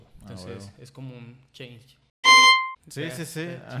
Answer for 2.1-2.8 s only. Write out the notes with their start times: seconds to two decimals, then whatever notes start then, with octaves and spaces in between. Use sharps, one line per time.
2.26 C6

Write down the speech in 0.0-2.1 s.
Ah, Entonces, es como un change.